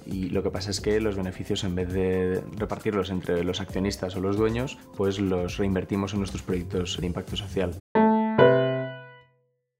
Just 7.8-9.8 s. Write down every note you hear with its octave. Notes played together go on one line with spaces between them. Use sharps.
A3
C3 B4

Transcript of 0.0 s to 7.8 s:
y lo que pasa es que los beneficios en vez de repartirlos entre los accionistas o los dueños, pues los reinvertimos en nuestros proyectos de impacto social.